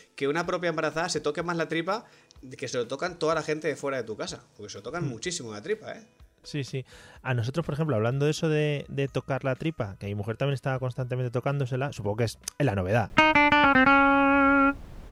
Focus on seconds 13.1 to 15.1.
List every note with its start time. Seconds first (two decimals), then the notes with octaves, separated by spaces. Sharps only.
13.18 D#4
13.35 D4
13.52 D4
13.64 C#4
13.75 C4
13.86 C#4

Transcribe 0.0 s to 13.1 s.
que una propia embarazada se toque más la tripa que se lo tocan toda la gente de fuera de tu casa. Porque se lo tocan Mm. muchísimo la tripa, ¿eh? Sí, sí. A nosotros, por ejemplo, hablando de eso de, de tocar la tripa, que mi mujer también estaba constantemente tocándosela, supongo que es, es la novedad.